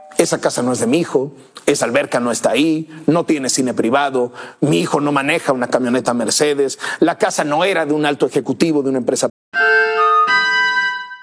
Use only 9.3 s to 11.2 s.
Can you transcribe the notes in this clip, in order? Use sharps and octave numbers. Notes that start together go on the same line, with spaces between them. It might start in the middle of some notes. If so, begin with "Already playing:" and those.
A4 F5 G6
D#6
B5 G6